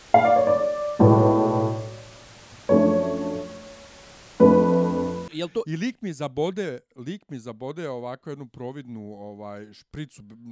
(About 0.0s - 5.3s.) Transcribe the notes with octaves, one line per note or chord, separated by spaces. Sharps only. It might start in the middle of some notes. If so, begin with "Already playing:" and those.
F5
D5
C#5
D5
B1 A2 G#3 B3
F#2 F3 A3 D4 C#5
F2 F3 A3 D4 B4